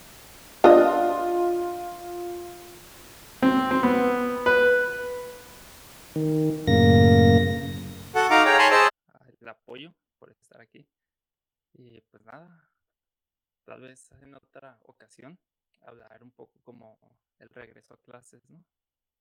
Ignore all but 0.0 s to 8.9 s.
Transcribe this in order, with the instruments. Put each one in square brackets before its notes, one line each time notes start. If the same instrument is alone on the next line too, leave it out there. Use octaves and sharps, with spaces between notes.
[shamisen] D4 D#5 [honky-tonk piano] F4
[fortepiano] C4
C4
B3
B4
[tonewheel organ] D#3
F#2 A2 C#3 A#3 A#6
[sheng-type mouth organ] F#4 A4 F#5
D#4 F#4 F5 A#5 D6
G#4 C#5 G5 A#5
C#5 G#5 A5 B5 C6
G#4 C5 D#5 A5 E6